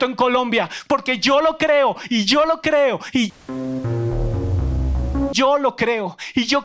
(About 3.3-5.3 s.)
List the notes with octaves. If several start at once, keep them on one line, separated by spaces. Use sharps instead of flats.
C3
A#2
D#1
F#2
C2
B1
C#4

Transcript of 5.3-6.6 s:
yo lo creo. Y yo